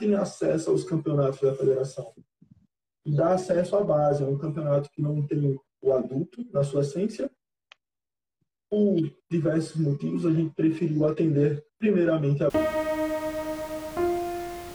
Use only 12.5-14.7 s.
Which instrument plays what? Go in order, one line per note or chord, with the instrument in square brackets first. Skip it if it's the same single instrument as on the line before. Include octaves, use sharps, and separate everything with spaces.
[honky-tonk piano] D#4
F4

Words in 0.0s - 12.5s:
têm acesso aos campeonatos da federação. Dar acesso à base, é um campeonato que não tem o adulto na sua essência. Por diversos motivos, a gente preferiu atender primeiramente a